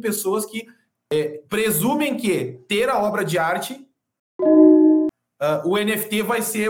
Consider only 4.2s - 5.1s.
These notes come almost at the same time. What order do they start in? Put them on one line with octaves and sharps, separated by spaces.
F#4 D#5 D#4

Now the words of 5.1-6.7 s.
uh, o NFT vai ser